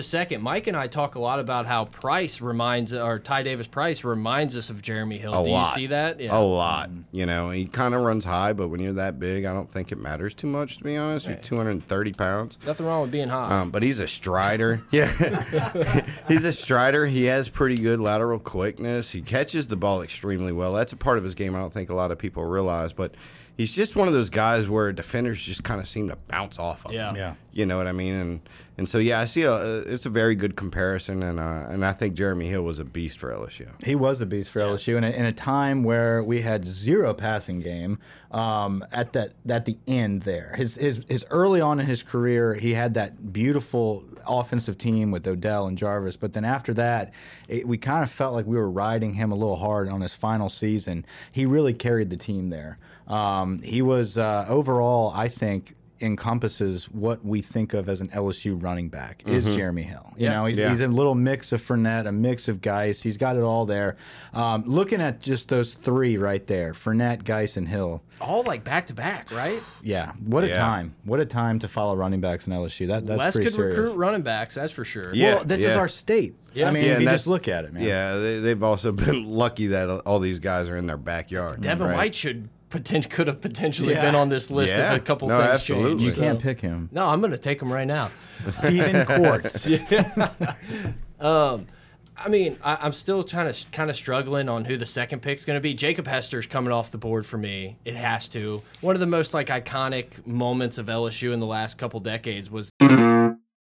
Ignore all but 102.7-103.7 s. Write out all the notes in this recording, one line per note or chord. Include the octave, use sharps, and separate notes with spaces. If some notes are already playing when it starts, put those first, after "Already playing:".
C#3
C3
A#2